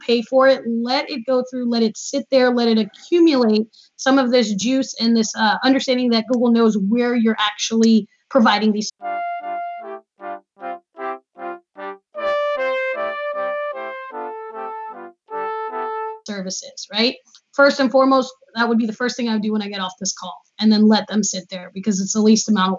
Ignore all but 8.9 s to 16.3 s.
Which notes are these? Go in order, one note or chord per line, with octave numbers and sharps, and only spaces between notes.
G3 D4 F4 F5
G3 D4 F4 F5
A3 E4 G4
G3 D4 F4
G3 C4 F4
C4 E4 G4
G3 C4 F4
G3 D4 G4
A3 E4 G4 D5
C4 F4 C5
A3 E4 G4 D5
G3 C4 G4 D5
A3 E4 G4 C5
B3 D4 F4 A4
A3 C4 G4 A4
G3 B3 F4
G3 D4 G4 A4
B3 E4 G4 A4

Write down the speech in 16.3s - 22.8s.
services, right? First and foremost, that would be the first thing I would do when I get off this call, and then let them sit there because it's the least amount of